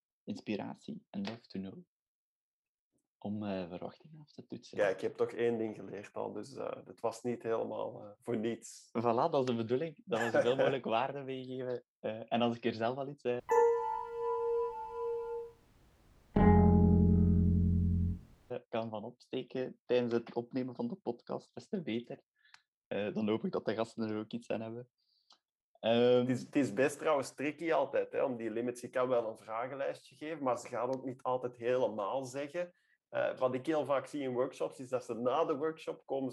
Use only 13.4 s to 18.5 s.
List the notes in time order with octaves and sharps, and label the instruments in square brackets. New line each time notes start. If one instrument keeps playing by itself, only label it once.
[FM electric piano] A#4 A5 B5
[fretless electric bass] F1 G#3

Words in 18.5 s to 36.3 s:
kan van opsteken tijdens het opnemen van de podcast, is te beter. dan hoop ik dat de gasten er ook iets aan hebben. Um, het, is, het, is, best trouwens tricky altijd, hè, om die limits. Je kan wel een vragenlijstje geven, maar ze gaan ook niet altijd helemaal zeggen. Uh, wat ik heel vaak zie in workshops, is dat ze na de workshop komen